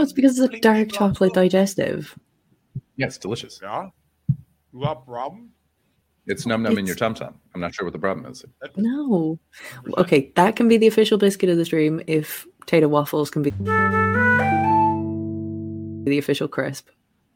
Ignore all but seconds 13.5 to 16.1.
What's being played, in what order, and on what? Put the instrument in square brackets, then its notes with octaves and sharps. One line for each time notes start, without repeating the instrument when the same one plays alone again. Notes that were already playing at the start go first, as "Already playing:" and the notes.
Already playing: [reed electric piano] G2
G3
[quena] A4
[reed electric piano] G3
[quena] A4
[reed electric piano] G2
[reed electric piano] A3 [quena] B4
[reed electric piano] D3
[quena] G5
[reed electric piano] E4
[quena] A5
[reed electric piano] E4